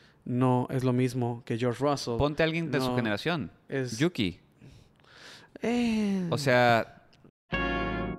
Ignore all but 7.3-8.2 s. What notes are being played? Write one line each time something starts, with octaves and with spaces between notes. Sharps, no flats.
A1 D#2 F#3 C#4 F4 C#5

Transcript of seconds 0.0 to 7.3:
No es lo mismo que George Russell. Ponte a alguien de su generación. es- Yuki. Eh, O sea.